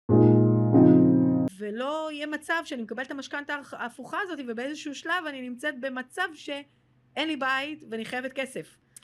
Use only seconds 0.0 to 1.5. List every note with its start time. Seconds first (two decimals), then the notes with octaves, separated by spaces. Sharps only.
0.09 A#2 G#3 D#4
0.73 C#3 F3 C4 D#4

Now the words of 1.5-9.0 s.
ולא יהיה מצב שאני מקבלת את המשכנתה ההפוכה הזאת ובאיזשהו שלב אני נמצאת במצב שאין לי בית ואני חייבת כסף.